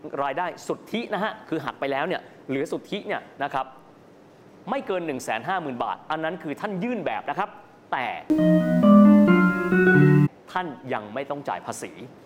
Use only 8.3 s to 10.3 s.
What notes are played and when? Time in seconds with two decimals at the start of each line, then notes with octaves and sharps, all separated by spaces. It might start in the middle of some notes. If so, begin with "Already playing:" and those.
Already playing: D#4
8.38 F3 D#5
8.61 B3
8.83 G#3 D5
9.05 D4
9.27 F#3 F4
9.49 F#3
9.72 F#3 F#4
9.87 F#4
9.94 D3
10.02 F#4